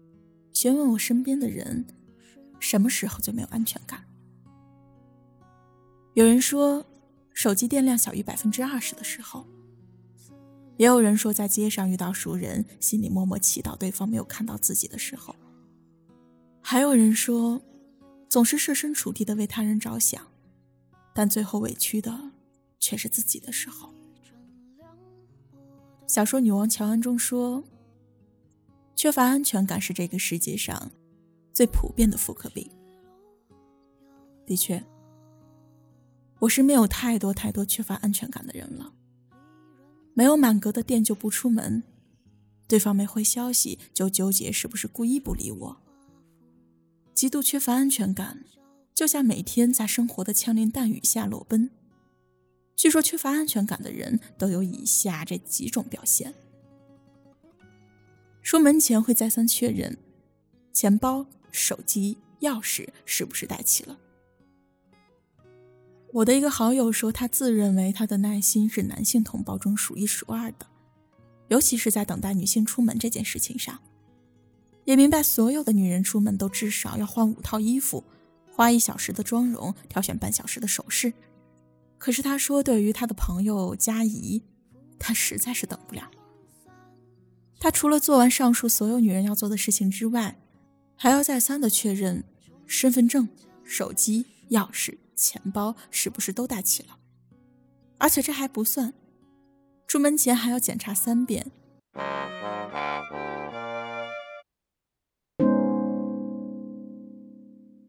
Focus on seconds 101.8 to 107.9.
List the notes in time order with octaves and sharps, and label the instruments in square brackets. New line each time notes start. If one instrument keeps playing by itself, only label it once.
[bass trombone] C#2 [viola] F#3 D#5
[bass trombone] G#2
[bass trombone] D2 [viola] F5 D6
[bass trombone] D2 [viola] E4 G4
[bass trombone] A#2 [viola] D5 F5
[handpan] G#3 B3 C#4 D#4 C5